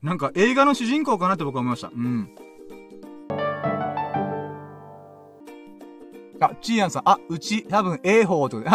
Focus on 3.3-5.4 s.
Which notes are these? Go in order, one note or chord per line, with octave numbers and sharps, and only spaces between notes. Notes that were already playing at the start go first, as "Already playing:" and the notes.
Already playing: G2 D3 A3 C#5
D5
G2 D3 A3 E5
F#5
A5
G2 D3 G3 G5
A4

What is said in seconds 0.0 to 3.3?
なんか映画の主人公かなって僕は思いました。うん。